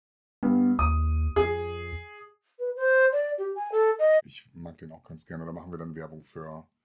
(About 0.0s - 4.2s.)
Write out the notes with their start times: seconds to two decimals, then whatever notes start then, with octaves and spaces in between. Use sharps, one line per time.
0.43 G2 B3
0.79 D#2 D#6
1.36 F2 G#4
2.59 B4
2.76 C5
3.13 D5
3.38 G4
3.55 G#5
3.72 A4
3.99 D#5